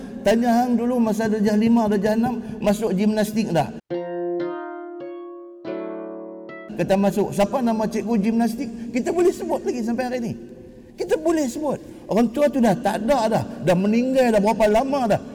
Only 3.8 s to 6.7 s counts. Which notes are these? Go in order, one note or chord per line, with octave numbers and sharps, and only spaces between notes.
F3 A#5
D#4 F4
C#5
F#3 A3 D4 E4
E5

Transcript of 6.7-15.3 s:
Kata masuk. Siapa nama cikgu gimnastik? Kita boleh sebut lagi sampai hari ini. Kita boleh sebut. Orang tua tu dah tak ada dah. Dah meninggal dah berapa lama dah.